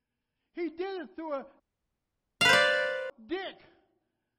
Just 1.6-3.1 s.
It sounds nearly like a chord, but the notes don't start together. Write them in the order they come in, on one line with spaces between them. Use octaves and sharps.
F5 B4 C5 D5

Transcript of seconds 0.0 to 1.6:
He did it through a